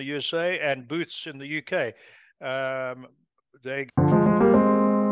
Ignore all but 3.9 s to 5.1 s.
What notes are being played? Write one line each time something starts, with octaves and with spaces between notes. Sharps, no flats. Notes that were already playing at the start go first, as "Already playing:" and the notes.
D3 F3
F3 G#3
F3 G#3
G3 A#3
G#3 C4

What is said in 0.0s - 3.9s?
the USA and booths in the UK. Um, they're